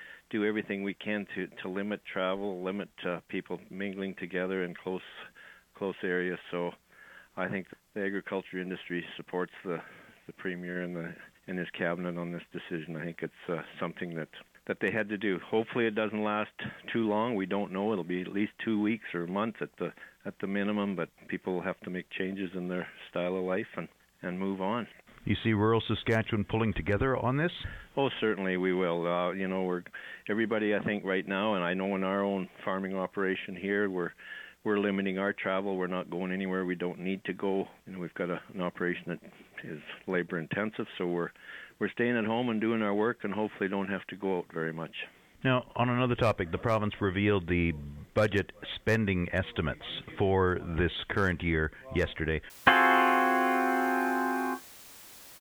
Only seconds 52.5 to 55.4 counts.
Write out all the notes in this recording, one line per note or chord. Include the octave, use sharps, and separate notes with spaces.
C4 F4 F#4 G#4 A4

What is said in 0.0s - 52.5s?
do everything we can to to limit travel, limit uh, people mingling together in close close areas. So I think the agriculture industry supports the the premier and the and his cabinet on this decision. I think it's uh, something that that they had to do. Hopefully, it doesn't last too long. We don't know. It'll be at least two weeks or a month at the at the minimum. But people will have to make changes in their style of life and and move on. You see rural Saskatchewan pulling together on this? Oh, certainly we will. Uh, you know, we're everybody. I think right now, and I know in our own farming operation here, we're we're limiting our travel. We're not going anywhere we don't need to go. You know, we've got a, an operation that is labor intensive, so we're we're staying at home and doing our work, and hopefully don't have to go out very much. Now, on another topic, the province revealed the budget spending estimates for this current year yesterday.